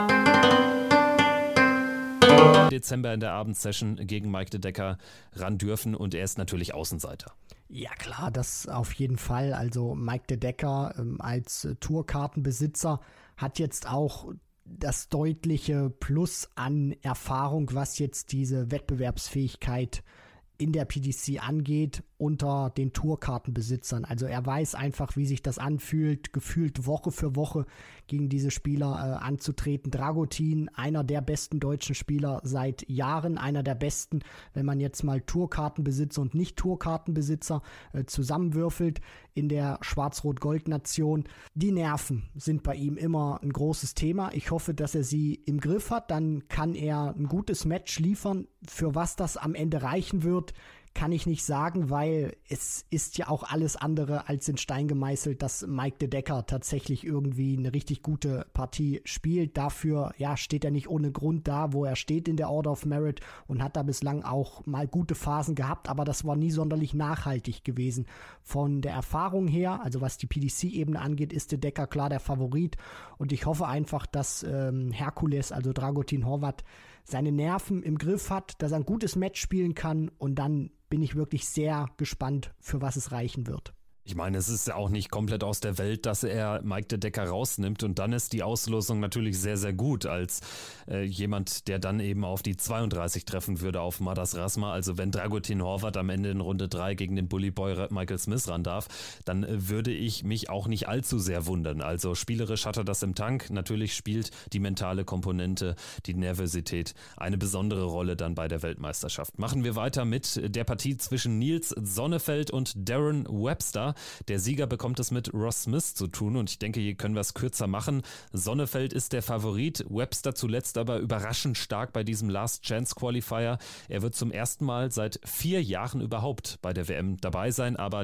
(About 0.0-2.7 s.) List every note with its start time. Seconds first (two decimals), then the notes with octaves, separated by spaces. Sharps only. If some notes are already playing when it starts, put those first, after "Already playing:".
Already playing: G#3
0.09 C4
0.26 D4
0.34 C4
0.43 B3
0.51 C4
0.91 D4
1.19 D4
1.56 C4
2.22 B3
2.29 D3
2.38 D#3
2.54 G3